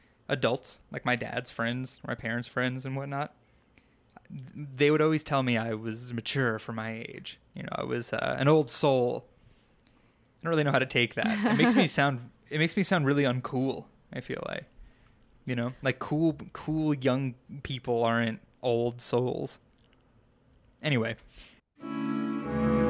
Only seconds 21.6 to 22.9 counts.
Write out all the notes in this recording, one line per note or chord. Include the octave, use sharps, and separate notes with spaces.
D3 A3 C#4 E4
D2 C#3 E3 G#3